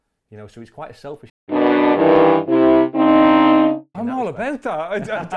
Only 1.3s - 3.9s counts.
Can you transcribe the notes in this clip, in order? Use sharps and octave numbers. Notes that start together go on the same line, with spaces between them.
F#2 B2 D4
G2 D#3 E3
C3 E4
C#3 C4 D4 D#4